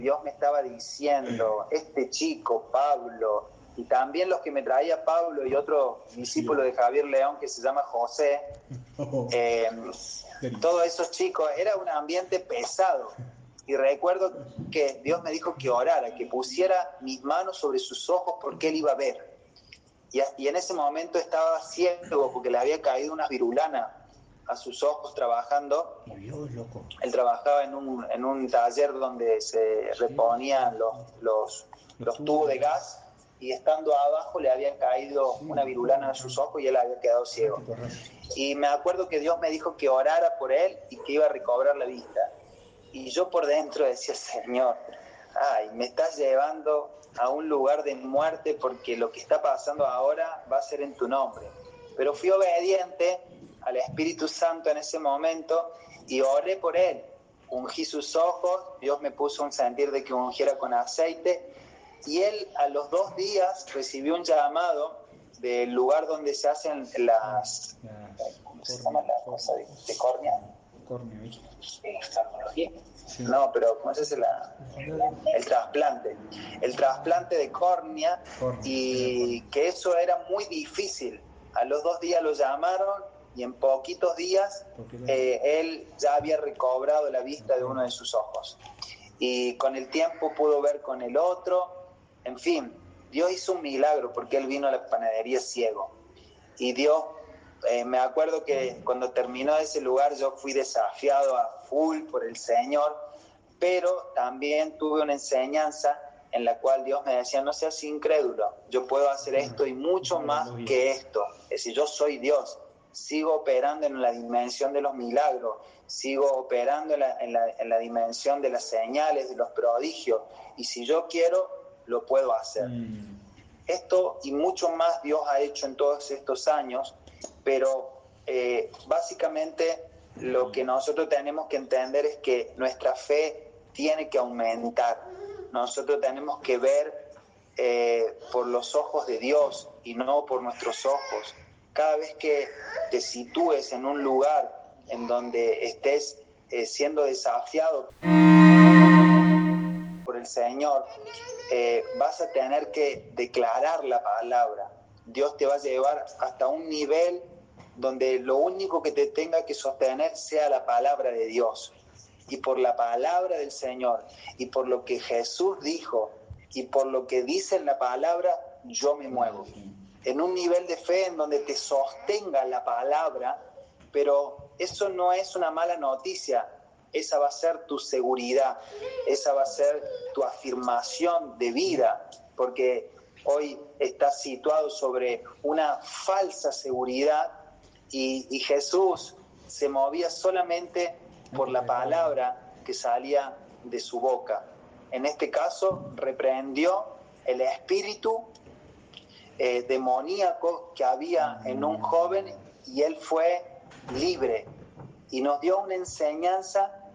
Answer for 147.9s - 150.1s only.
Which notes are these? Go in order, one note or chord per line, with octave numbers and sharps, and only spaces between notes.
F3 D#4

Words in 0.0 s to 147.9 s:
Dios me estaba diciendo, este chico, Pablo, y también los que me traía Pablo y otro discípulo de Javier León que se llama José, eh, todos esos chicos, era un ambiente pesado. Y recuerdo que Dios me dijo que orara, que pusiera mis manos sobre sus ojos porque él iba a ver. Y, y en ese momento estaba ciego porque le había caído una virulana a sus ojos trabajando. Él trabajaba en un, en un taller donde se reponían los, los, los tubos de gas y estando abajo le había caído una virulana a sus ojos y él había quedado ciego. Y me acuerdo que Dios me dijo que orara por él y que iba a recobrar la vista. Y yo por dentro decía, Señor, ay, me estás llevando a un lugar de muerte porque lo que está pasando ahora va a ser en tu nombre. Pero fui obediente al Espíritu Santo en ese momento y oré por él. Ungí sus ojos, Dios me puso un sentir de que ungiera con aceite y él a los dos días recibió un llamado del lugar donde se hacen las... ¿Cómo se llama la cosa de, de córnea? No, pero ¿cómo se hace la, el trasplante? El trasplante de córnea y que eso era muy difícil. A los dos días lo llamaron y en poquitos días eh, él ya había recobrado la vista de uno de sus ojos. Y con el tiempo pudo ver con el otro, en fin, Dios hizo un milagro porque él vino a la panadería ciego. Y Dios, eh, me acuerdo que cuando terminó ese lugar yo fui desafiado a full por el Señor, pero también tuve una enseñanza en la cual Dios me decía, no seas incrédulo, yo puedo hacer esto y mucho más que esto. Es decir, yo soy Dios, sigo operando en la dimensión de los milagros, sigo operando en la, dimensión de las señales, de los prodigios, y si yo quiero, lo puedo hacer. Mm. Esto y mucho más Dios ha hecho en todos estos años, pero eh, básicamente lo que nosotros tenemos que entender es que nuestra fe tiene que aumentar. Nosotros tenemos que ver eh, por los ojos de Dios y no por nuestros ojos cada vez que te sitúes en un lugar en donde estés eh, siendo desafiado